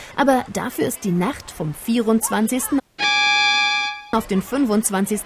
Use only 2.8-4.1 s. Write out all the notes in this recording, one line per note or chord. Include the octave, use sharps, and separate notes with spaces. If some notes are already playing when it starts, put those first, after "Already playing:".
G#5 D6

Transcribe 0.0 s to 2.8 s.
Aber dafür ist die Nacht vom 24.